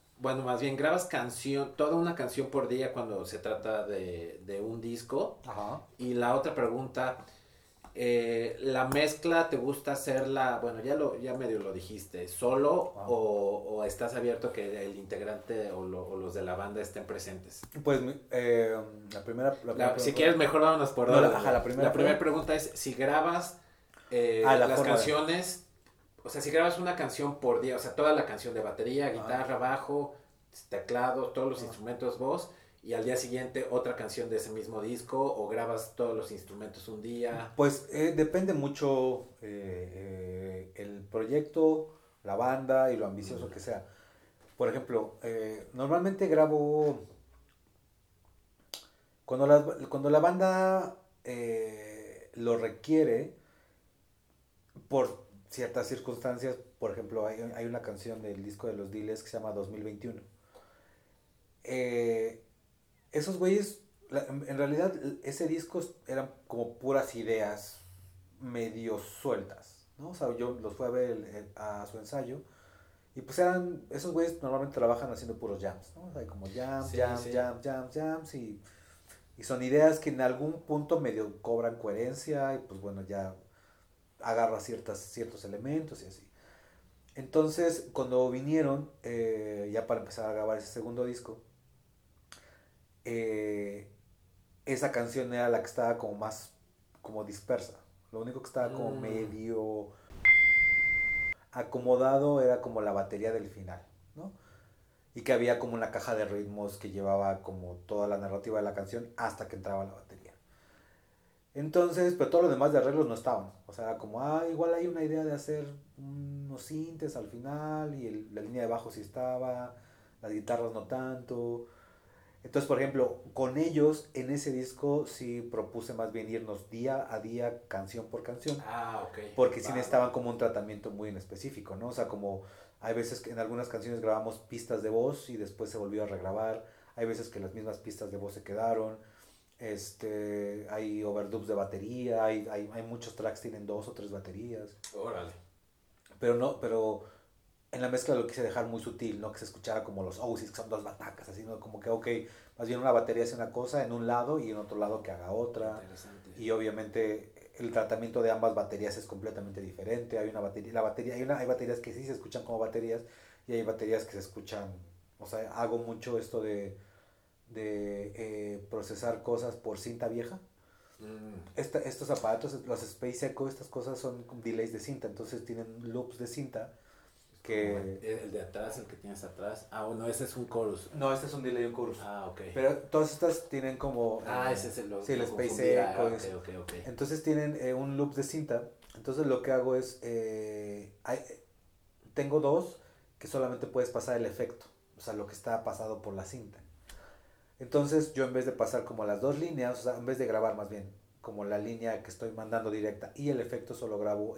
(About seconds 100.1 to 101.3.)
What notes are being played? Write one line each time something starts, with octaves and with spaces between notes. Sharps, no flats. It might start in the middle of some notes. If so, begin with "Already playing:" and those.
C7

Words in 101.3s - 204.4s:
acomodado era como la batería del final, ¿no? Y que había como una caja de ritmos que llevaba como toda la narrativa de la canción hasta que entraba la batería. Entonces, pero todo lo demás de arreglos no estaban. O sea, como, ah, igual hay una idea de hacer unos sintes al final y el- la línea de bajo sí estaba, las guitarras no tanto. Entonces, por ejemplo, con ellos en ese disco sí propuse más bien irnos día a día, canción por canción. Ah, ok. Porque sí necesitaban como un tratamiento muy en específico, ¿no? O sea, como hay veces que en algunas canciones grabamos pistas de voz y después se volvió a regrabar. Hay veces que las mismas pistas de voz se quedaron. Este, hay overdubs de batería, hay, hay, hay muchos tracks tienen dos o tres baterías. Órale. Pero no, pero en la mezcla lo quise dejar muy sutil, ¿no? Que se escuchara como los Oasis, que son dos batacas, así, ¿no? Como que, ok, más bien una batería hace una cosa en un lado y en otro lado que haga otra. Interesante. Y obviamente el tratamiento de ambas baterías es completamente diferente. Hay una batería, la batería, hay una, hay baterías que sí se escuchan como baterías y hay baterías que se escuchan. O sea, hago mucho esto de, de eh, procesar cosas por cinta vieja. Mm. Esta- estos aparatos, los Space Echo, estas cosas son delays de cinta, entonces tienen loops de cinta que... El, el de atrás, el que tienes atrás. Ah, bueno, ese es un chorus. No, este es un delay y un chorus. Ah, ok. Pero todas estas tienen como... ah, eh, ese es el Sí, el Space. Echo. Ah, es- ok, ok, ok. Entonces tienen eh, un loop de cinta. Entonces lo que hago es, eh, hay- tengo dos que solamente puedes pasar el efecto, o sea, lo que está pasado por la cinta. Entonces yo en vez de pasar como las dos líneas, o sea, en vez de grabar más bien como la línea que estoy mandando directa y el efecto, solo grabo